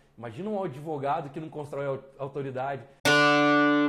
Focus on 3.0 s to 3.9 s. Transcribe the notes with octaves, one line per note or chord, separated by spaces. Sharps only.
D3 D4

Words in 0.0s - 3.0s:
Imagina um advogado que não constrói autoridade.